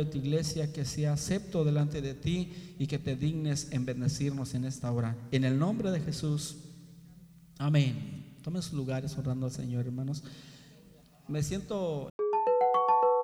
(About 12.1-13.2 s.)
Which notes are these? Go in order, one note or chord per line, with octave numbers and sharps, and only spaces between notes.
G#4
A5
B4
F#5
C#6
A5
B4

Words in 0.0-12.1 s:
y tu iglesia, que sea acepto delante de ti y que te dignes en bendecirnos en esta hora. En el nombre de Jesús. Amén. Tomen sus lugares honrando al Señor, hermanos. Me siento,